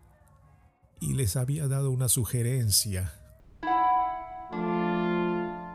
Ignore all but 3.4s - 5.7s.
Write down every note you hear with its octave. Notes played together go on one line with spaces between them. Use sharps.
E4 F#5
F3 A3 D4 F4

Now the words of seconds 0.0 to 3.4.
Y les había dado una sugerencia.